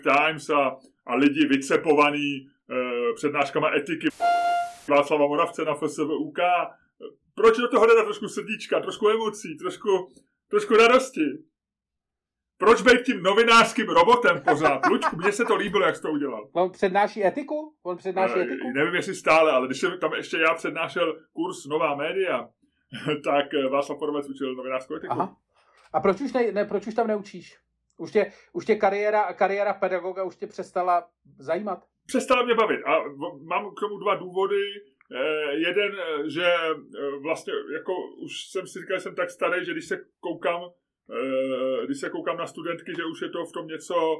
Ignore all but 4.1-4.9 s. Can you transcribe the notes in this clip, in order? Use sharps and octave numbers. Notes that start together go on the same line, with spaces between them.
F5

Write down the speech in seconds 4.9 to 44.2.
Václava Moravce na FSVUK, proč do toho dát trošku srdíčka, trošku emocí, trošku, trošku radosti? Proč být tím novinářským robotem pořád? Lučku, mně se to líbilo, jak jsi to udělal. On přednáší etiku? On přednáší uh, etiku? Nevím, jestli stále, ale když jsem tam ještě já přednášel kurz Nová média, tak eh, Václav Porovec učil novinářskou etiku. Aha. A proč už, ne, ne, proč už tam neučíš? Už tě, už tě kariéra, kariéra pedagoga už tě přestala zajímat? Přestala mě bavit a mám k tomu dva důvody. Eh, jeden, eh, že eh, vlastně jako už jsem si říkal, že jsem tak starý, že když se koukám když se koukám na studentky, že už je to v tom něco,